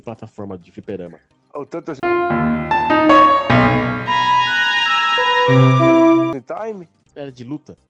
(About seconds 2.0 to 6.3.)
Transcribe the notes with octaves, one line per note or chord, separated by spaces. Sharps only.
F4
D#2
A5
D#4
C#5
B1
G#5 A#5 B5
F#6
E6
B4
C3 D6
E4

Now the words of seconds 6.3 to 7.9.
in Time? Era de luta.